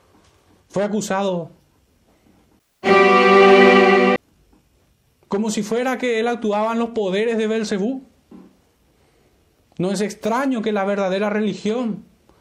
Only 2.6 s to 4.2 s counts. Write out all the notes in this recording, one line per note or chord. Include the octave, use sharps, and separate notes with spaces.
G3 B3 F#4 G4